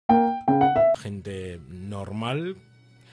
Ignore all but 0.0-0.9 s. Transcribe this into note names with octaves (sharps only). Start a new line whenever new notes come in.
A#3 G5
C#3 G5
F#5
E5